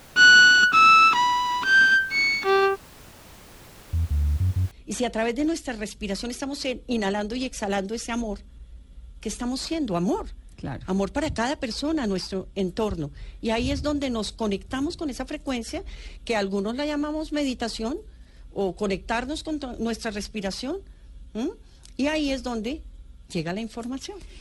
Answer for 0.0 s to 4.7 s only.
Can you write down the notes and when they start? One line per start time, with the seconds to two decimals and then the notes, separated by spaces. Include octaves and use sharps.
0.17 F#6
0.73 E6
1.15 B5
1.65 G6
2.12 C#7
2.45 G4
3.93 E2
4.10 D2
4.40 F#2
4.56 F#2